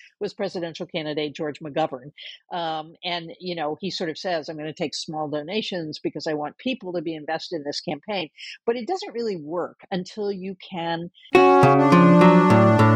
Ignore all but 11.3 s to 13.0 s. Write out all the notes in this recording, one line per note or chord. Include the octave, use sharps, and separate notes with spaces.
C#4 F#4
C#3
D4
F3
F#3
A2
A2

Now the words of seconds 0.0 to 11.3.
was presidential candidate George McGovern. Um, and, you know, he sort of says, I'm going to take small donations because I want people to be invested in this campaign. But it doesn't really work until you can